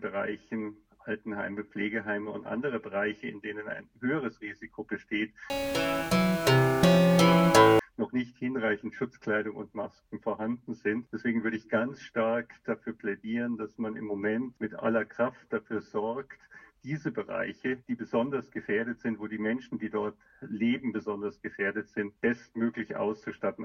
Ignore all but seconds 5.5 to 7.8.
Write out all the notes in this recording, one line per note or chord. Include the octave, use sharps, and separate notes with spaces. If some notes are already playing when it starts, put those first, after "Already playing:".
Already playing: C#4
E3
E3 F#3
C3
F3 C#4
E3
A2